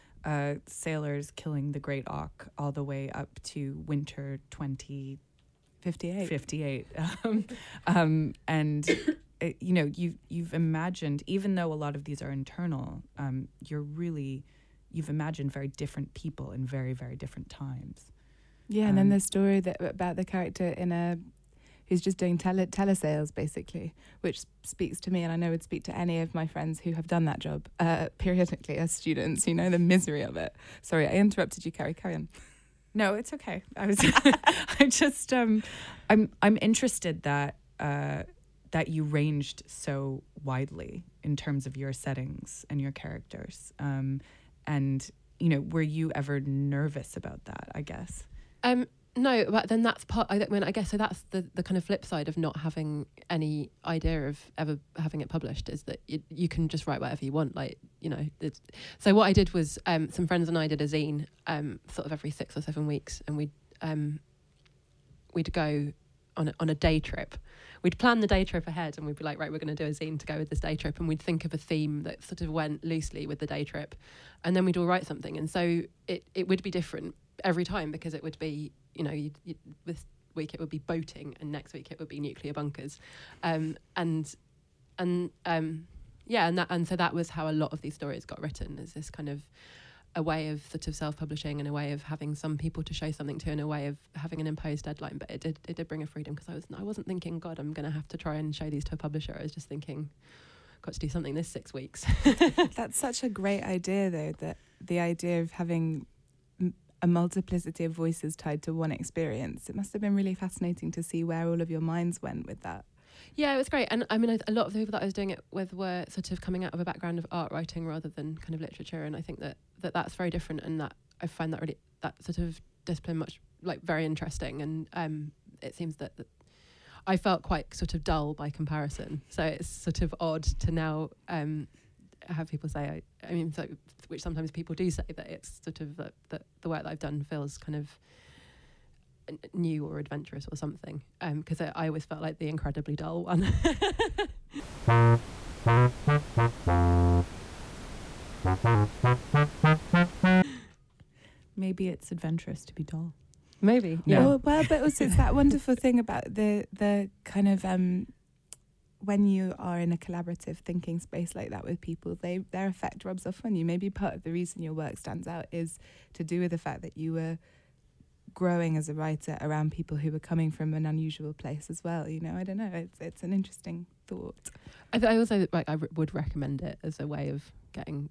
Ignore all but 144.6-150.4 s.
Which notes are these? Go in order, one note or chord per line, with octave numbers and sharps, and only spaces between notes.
A#2
A#2
B2
D3
A#2
F2
F#2
A#2
G#2
B2
D3
D#3
F3
F#3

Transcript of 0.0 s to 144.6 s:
uh, sailors killing the great auk all the way up to winter 2058. 58. Um, um, and, uh, you know, you've, you've imagined, even though a lot of these are internal, um, you're really, you've imagined very different people in very, very different times. Yeah, and then Um, the story that about the character in a who's just doing tele telesales basically, which speaks to me, and I know would speak to any of my friends who have done that job uh, periodically as students. You know the misery of it. Sorry, I interrupted you, Carrie. Carry on. No, it's okay. I was I just um I'm I'm interested that uh that you ranged so widely in terms of your settings and your characters. Um and you know, were you ever nervous about that, I guess? Um, no, but then that's part. I mean, I guess so. That's the, the kind of flip side of not having any idea of ever having it published is that you, you can just write whatever you want. Like you know, so what I did was um, some friends and I did a zine, um, sort of every six or seven weeks, and we'd um, we'd go on a, on a day trip. We'd plan the day trip ahead, and we'd be like, right, we're going to do a zine to go with this day trip, and we'd think of a theme that sort of went loosely with the day trip, and then we'd all write something, and so it it would be different every time because it would be you know you, you, this week it would be boating, and next week it would be nuclear bunkers, um, and and um, yeah, and that and so that was how a lot of these stories got written. Is this kind of a way of sort of self-publishing and a way of having some people to show something to and a way of having an imposed deadline but it did it did bring a freedom because I was I wasn't thinking god I'm going to have to try and show these to a publisher I was just thinking got to do something this 6 weeks That's such a great idea, though. That the idea of having a multiplicity of voices tied to one experience. It must have been really fascinating to see where all of your minds went with that. yeah it was great and I mean a lot of the people that I was doing it with were sort of coming out of a background of art writing rather than kind of literature and I think that, that that's very different and that I find that really that sort of discipline much like very interesting and um it seems that, that I felt quite sort of dull by comparison so it's sort of odd to now um have people say I, I mean so which sometimes people do say that it's sort of that, that the work that I've done feels kind of new or adventurous or something because I, I always felt like the incredibly dull one